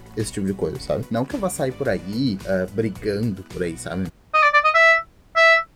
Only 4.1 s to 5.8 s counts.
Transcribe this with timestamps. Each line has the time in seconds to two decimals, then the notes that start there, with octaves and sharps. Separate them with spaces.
4.34 D#5
4.43 D5
4.54 D5
4.64 D#5
4.75 E5
5.36 E5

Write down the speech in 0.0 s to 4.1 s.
esse tipo de coisa, sabe? Não que eu vá sair por aí ah, brigando por aí, sabe?